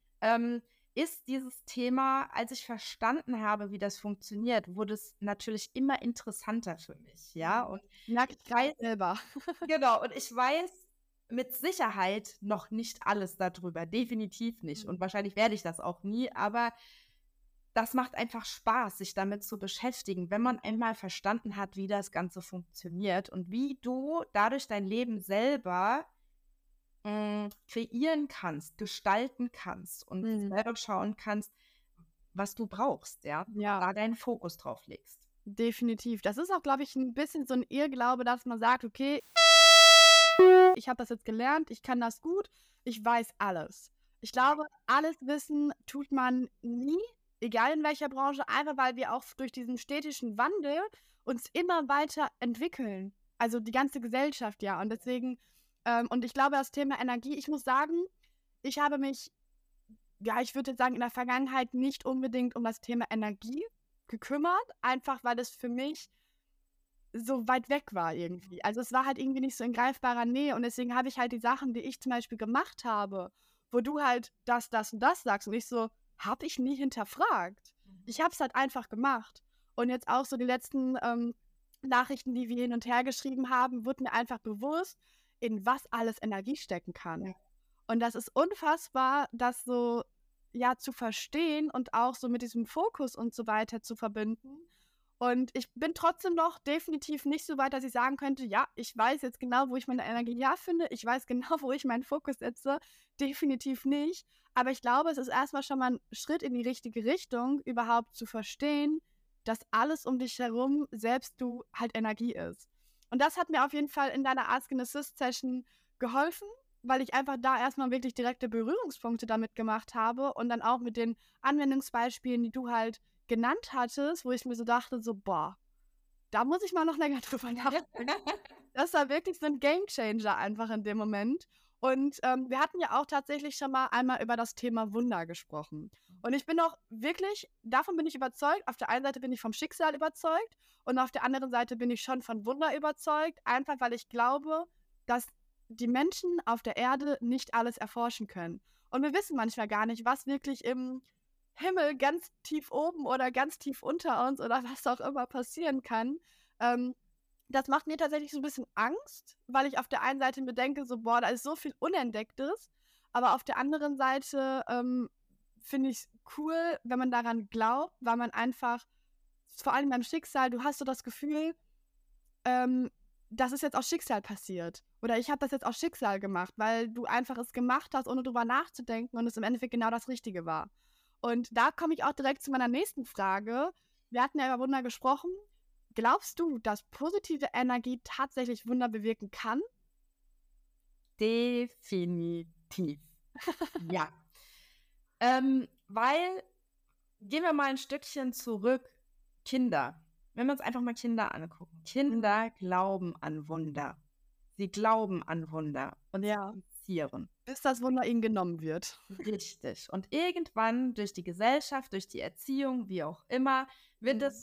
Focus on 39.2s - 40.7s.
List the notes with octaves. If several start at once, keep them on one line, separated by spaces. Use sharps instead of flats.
E5
F#4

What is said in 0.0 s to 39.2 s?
ähm, ist dieses Thema, als ich verstanden habe, wie das funktioniert, wurde es natürlich immer interessanter für mich, ja. Und Merke ich weiß selber. genau, und ich weiß mit Sicherheit noch nicht alles darüber, definitiv nicht. Mhm. Und wahrscheinlich werde ich das auch nie, aber das macht einfach Spaß, sich damit zu beschäftigen, wenn man einmal verstanden hat, wie das Ganze funktioniert und wie du dadurch dein Leben selber mh, mm, kreieren kannst, gestalten kannst und mhm. selber schauen kannst, was du brauchst, ja, ja. da deinen Fokus drauf legst. Definitiv. Das ist auch, glaube ich, ein bisschen so ein Irrglaube, dass man sagt, okay,